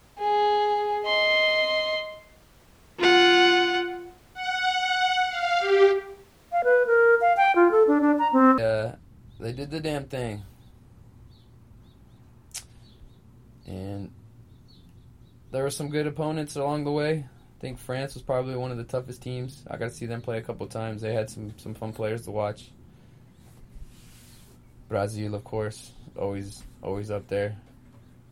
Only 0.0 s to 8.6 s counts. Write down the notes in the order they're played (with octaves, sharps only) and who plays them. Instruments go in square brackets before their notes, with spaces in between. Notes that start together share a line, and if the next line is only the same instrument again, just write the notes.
[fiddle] G#4
D#5 C6
[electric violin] F4 F#5
[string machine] F#5
F5
G4
[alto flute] F5
B4
A#4
F5
G5
F4
A4
D4
D4
A#5
C4